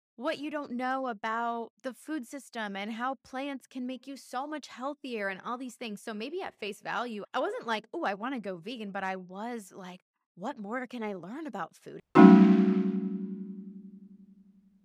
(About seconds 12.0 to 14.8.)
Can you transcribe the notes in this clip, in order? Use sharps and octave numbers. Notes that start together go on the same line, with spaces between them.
F#3 G3 A3 C#4 D#4 F#4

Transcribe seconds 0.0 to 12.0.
what you don't know about the food system and how plants can make you so much healthier and all these things. So maybe at face value, I wasn't like, oh, I want to go vegan, but I was like, what more can I learn about food?